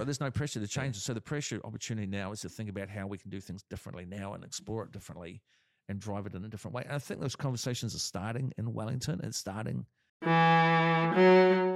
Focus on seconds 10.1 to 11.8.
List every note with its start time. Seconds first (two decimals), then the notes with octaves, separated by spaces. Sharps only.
10.24 E3
11.14 F#3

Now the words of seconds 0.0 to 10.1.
right? There's no pressure to change. So the pressure opportunity now is to think about how we can do things differently now and explore it differently and drive it in a different way. And I think those conversations are starting in Wellington and starting